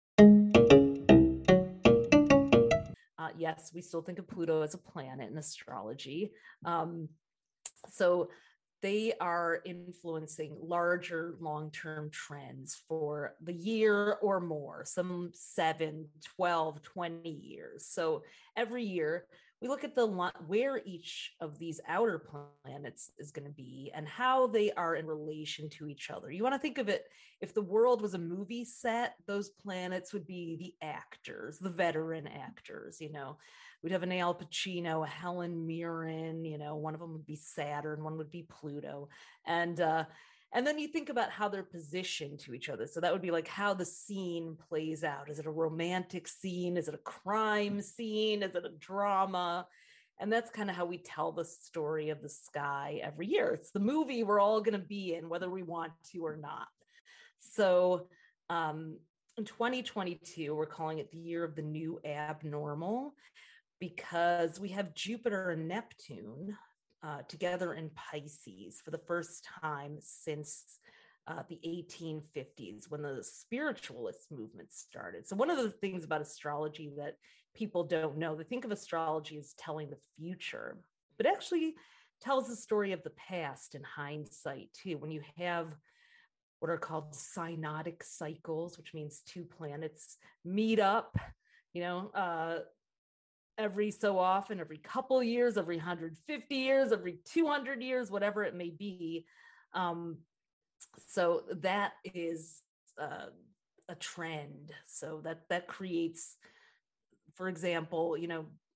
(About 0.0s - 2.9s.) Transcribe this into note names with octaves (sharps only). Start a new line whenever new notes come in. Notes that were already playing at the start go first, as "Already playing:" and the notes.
G#3
A#2
C#3
C2
F#3
A#2
D4
C#4
A#2
E5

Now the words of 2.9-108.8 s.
Uh, yes, we still think of Pluto as a planet in astrology. Um, so they are influencing larger long term trends for the year or more, some seven, 12, 20 years. So every year we look at the where each of these outer planets is going to be and how they are in relation to each other. You want to think of it if the world was a movie set, those planets would be the actors, the veteran actors. You know, we'd have an Al Pacino, a Helen Mirren. You know, one of them would be Saturn, one would be Pluto, and uh, and then you think about how they're positioned to each other. So that would be like how the scene plays out. Is it a romantic scene? Is it a crime scene? Is it a drama? And that's kind of how we tell the story of the sky every year. It's the movie we're all going to be in, whether we want to or not. So um, in 2022, we're calling it the year of the new abnormal because we have Jupiter and Neptune uh, together in Pisces for the first time since uh, the 1850s when the spiritualist movement started. So, one of the things about astrology that people don't know, they think of astrology as telling the future, but actually tells the story of the past in hindsight, too. When you have what are called synodic cycles, which means two planets meet up, you know, uh, every so often, every couple years, every 150 years, every 200 years, whatever it may be. Um, so that is uh, a trend. So that that creates, for example, you know,